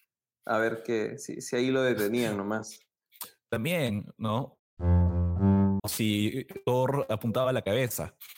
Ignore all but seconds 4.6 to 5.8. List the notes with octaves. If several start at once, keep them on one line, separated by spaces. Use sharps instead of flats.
F2
F2
G2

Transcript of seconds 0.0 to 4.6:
A ver que, si, si ahí lo detenían nomás. También, ¿no?